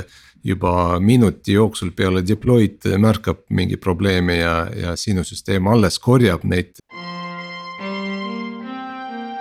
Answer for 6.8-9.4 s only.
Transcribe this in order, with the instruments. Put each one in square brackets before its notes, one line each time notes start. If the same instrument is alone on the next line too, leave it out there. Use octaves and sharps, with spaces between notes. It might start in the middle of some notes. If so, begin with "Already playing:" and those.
[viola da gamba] F3 [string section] C6
[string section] C6
[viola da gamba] G3 [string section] C6
[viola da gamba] A#3
[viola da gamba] C4 [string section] G5
[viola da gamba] A#3